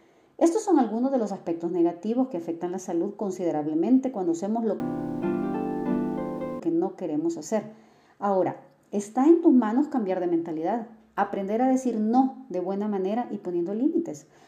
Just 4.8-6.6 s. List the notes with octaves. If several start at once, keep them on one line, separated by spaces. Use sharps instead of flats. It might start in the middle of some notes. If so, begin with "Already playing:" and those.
Already playing: C3 E3 B3 D4 F4
E3 G3 D4 F4
G4
A4
E3 G3 B3 D4 B4
C5
C5